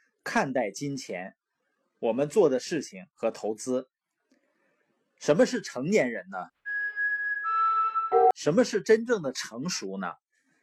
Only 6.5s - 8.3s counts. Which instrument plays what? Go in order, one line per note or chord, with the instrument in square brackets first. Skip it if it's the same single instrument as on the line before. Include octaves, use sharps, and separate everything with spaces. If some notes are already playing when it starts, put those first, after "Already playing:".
[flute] G#6
E6
[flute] G4 [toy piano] A#4 F5 F#5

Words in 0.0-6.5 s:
看待金钱，我们做的事情和投资。什么是成年人呢？